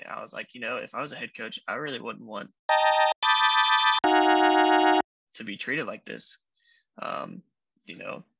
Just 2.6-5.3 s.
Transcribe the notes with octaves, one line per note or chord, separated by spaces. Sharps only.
D#5 G5 A5 A#5
A5 B5 D6 D#6 G6 A6
D#4 F#4 F5 F#5 G#5 A#5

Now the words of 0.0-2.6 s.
I was like, you know, if I was a head coach, I really wouldn't want